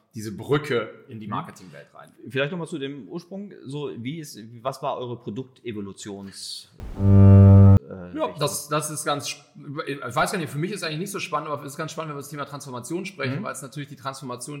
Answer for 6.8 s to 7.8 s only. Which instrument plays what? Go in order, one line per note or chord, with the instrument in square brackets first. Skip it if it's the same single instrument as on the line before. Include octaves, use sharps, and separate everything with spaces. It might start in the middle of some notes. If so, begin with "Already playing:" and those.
[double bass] G2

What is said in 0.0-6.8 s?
diese Brücke in die mhm. Marketingwelt rein. Vielleicht nochmal zu dem Ursprung. So, wie ist, was war eure Produktevolutions?